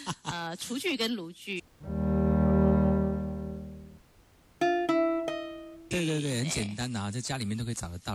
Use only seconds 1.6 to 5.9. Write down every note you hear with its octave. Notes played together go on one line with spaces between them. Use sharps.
D#2 G3
F4
E4
D#5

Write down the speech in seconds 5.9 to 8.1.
对对对，很简单的啊，在家里面都可以找得到。